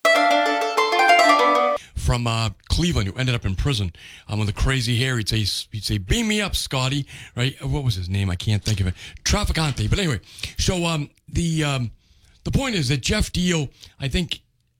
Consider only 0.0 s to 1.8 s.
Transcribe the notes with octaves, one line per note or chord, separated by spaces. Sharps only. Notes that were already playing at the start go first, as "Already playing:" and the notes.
E5
D4 F5
D4
A4
A4
A4 C6
F4
G5
F4 F5
D4 E5
D5
B3
B3